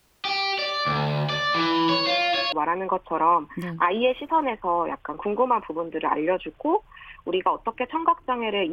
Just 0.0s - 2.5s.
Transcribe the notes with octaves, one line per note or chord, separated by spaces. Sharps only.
G4
D5
D2
D5
E3
C#5
F4
C#5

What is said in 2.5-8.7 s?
말하는 것처럼 네. 아이의 시선에서 약간 궁금한 부분들을 알려주고 우리가 어떻게 청각 장애를